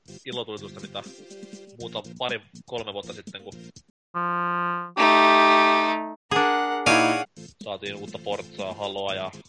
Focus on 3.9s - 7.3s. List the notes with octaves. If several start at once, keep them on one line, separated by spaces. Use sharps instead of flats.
F3
A3 D#4 G4
D4 G#4 A#4 F#5
A#2 D#4 E4 C#5 D5 F5 F#5 G#5